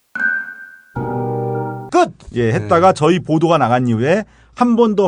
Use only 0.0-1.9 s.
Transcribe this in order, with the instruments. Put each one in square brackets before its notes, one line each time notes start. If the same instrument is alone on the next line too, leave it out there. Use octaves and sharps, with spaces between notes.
[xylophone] F#6 G6
[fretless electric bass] B2 B3 [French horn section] G3 G4 [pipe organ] D#4 A#4 [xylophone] G#5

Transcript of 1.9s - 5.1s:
끝. 예, 했다가 저희 보도가 나간 이후에 한번더